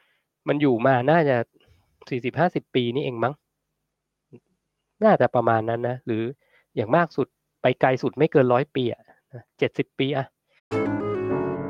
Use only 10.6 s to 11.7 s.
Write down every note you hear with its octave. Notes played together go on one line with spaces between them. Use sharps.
A1 G#2 G#3 C#4 E4 A4
D4
G#4
F#4
F#1 F#2 D3 A3 D4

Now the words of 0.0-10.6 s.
มันอยู่มาน่าจะสี่สิบห้าสิบปีนี่เองมั้งน่าจะประมาณนั้นนะ หรืออย่างมากสุดไปไกลสุดไม่เกินร้อยปีอะเจ็ดสิบปีอะ